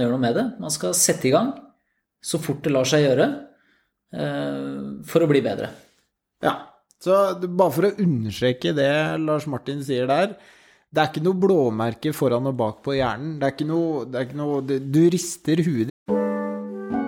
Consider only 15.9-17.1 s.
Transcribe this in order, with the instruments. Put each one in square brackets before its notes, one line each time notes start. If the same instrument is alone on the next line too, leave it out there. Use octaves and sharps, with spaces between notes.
[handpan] G#3 A4 B4 [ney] D4
[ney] G4
[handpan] A#3 C#4 F#5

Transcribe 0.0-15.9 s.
gjøre noe med det. Man skal sette i gang så fort det lar seg gjøre eh, for å bli bedre. Ja, så bare for å understreke det Lars Martin sier der. Det er ikke noe blåmerke foran og bak på hjernen. Det er ikke noe, det er ikke noe Du rister huet